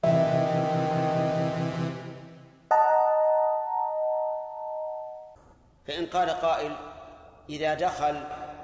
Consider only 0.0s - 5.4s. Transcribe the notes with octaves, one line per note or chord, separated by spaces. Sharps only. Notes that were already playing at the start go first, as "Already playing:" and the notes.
C3 D#3 E3 E5
D#5 F#5 A5 A#5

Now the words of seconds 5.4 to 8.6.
فإن قال قائل إذا دخل